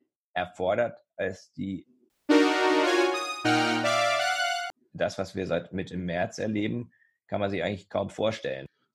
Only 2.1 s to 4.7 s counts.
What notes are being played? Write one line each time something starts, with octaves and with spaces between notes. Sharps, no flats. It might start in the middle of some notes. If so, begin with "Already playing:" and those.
D4 D#4 F#4 A#4
F4 F#4 C#5 G#5
D#6
A#2 D#4 F#5 G5 F6
D5 E5 F5 D6
F5 F#5 F#6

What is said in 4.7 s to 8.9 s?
das, was wir seit Mitte März erleben, kann man sich eigentlich kaum vorstellen.